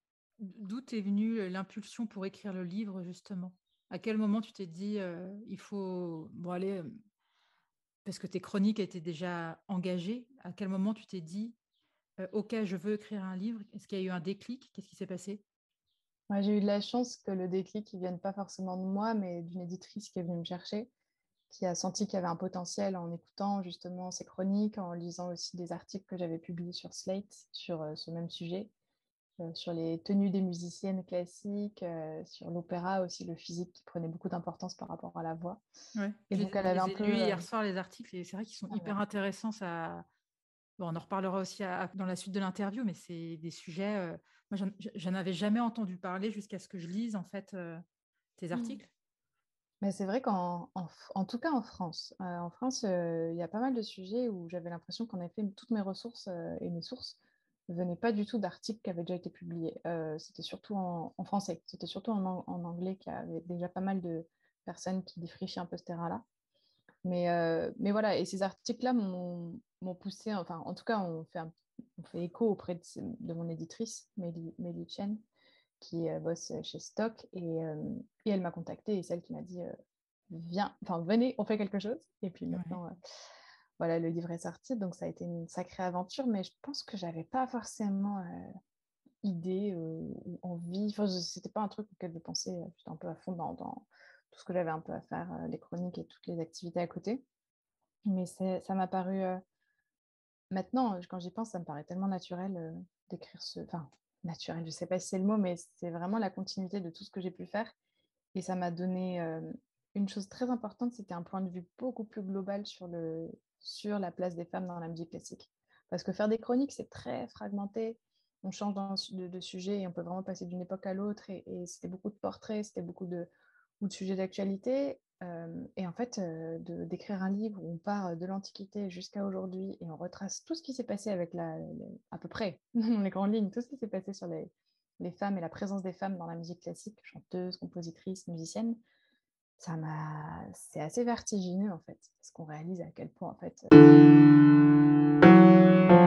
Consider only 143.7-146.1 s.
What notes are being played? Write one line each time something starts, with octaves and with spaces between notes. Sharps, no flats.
D3 E3
E3 F#3
F3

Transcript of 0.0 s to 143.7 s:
d'où est venue l'impulsion pour écrire le livre, justement? À quel moment tu t'es dit, il faut... Bon, aller parce que tes chroniques étaient déjà engagées. À quel moment tu t'es dit, OK, je veux écrire un livre? Est-ce qu'il y a eu un déclic? Qu'est-ce qui s'est passé? J'ai eu de la chance que le déclic ne vienne pas forcément de moi, mais d'une éditrice qui est venue me chercher, qui a senti qu'il y avait un potentiel en écoutant justement ces chroniques, en lisant aussi des articles que j'avais publiés sur Slate sur ce même sujet. Euh, sur les tenues des musiciennes classiques, euh, sur l'opéra aussi, le physique qui prenait beaucoup d'importance par rapport à la voix. Et donc, elle avait un peu. Lu hier euh, soir les articles et c'est vrai qu'ils sont ah hyper intéressants. Ça... Bon, on en reparlera aussi dans la suite de l'interview, mais c'est des sujets. Moi, j'en avais jamais entendu parler jusqu'à ce que je lise en fait tes mmh. Mais c'est vrai qu'en en, tout cas en France, en France, il y a pas mal de sujets où j'avais l'impression qu'en effet, toutes mes ressources et mes sources ne venait pas du tout d'articles qui avaient déjà été publiés. Euh, c'était surtout en, français, c'était surtout en, anglais qu'il y avait déjà pas mal de personnes qui défrichaient un peu ce terrain-là. Mais, euh, mais voilà, et ces articles-là m'ont poussé, enfin en tout cas on fait, fait écho auprès de, mon éditrice, Mélie Chen, qui euh, bosse chez Stock, et, et elle m'a contactée, et celle qui m'a dit, viens, enfin venez, on fait quelque chose. Et puis maintenant voilà, le livre est sorti, donc ça a été une sacrée aventure, mais je pense que j'avais pas forcément euh, idée euh, ou envie. Enfin, c'était pas un truc auquel je pensais. Euh, j'étais un peu à fond dans, tout ce que j'avais un peu à faire, les chroniques et toutes les activités à côté. Mais ça m'a paru. maintenant, quand j'y pense, ça me paraît tellement naturel d'écrire ce. Enfin, naturel, je sais pas si c'est le mot, mais c'est vraiment la continuité de tout ce que j'ai pu faire. Et ça m'a donné une chose très importante, c'était un point de vue beaucoup plus global sur le, sur la place des femmes dans la musique classique. Parce que faire des chroniques, c'est très fragmenté. On change de, sujet et on peut vraiment passer d'une époque à l'autre. Et, c'était beaucoup de portraits, c'était beaucoup de, ou de sujets d'actualité. Euh, et en fait, euh, d'écrire un livre où on part de l'Antiquité jusqu'à aujourd'hui et on retrace tout ce qui s'est passé avec la, à peu près, dans les grandes lignes, tout ce qui s'est passé sur les, femmes et la présence des femmes dans la musique classique, chanteuses, compositrices, musiciennes, ça m'a c'est assez vertigineux en fait parce qu'on réalise à quel point en fait